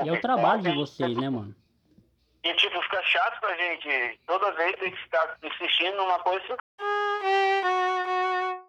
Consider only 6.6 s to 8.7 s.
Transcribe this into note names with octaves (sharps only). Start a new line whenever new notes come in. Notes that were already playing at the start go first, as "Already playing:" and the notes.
G#4
G4
F#4
F#4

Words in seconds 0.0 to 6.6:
E é o trabalho de vocês, né, mano? E, tipo, fica chato pra gente toda vez ter que ficar insistindo numa coisa